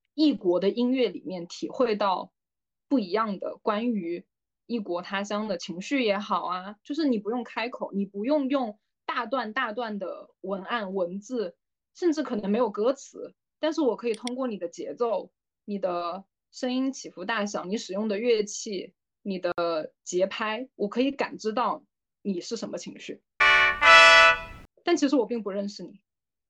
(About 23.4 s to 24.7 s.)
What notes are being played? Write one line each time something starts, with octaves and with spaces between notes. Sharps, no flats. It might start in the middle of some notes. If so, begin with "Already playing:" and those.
Already playing: A3 F#4 D5
D4 B4 E5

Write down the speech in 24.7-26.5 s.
但其实我并不认识你，